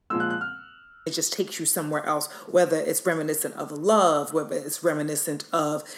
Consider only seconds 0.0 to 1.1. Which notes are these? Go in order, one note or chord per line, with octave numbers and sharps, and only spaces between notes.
A#2 F3 G#3 E6
F#6
F#6
F6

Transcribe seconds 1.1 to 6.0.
it just takes you somewhere else, whether it's reminiscent of love, whether it's reminiscent of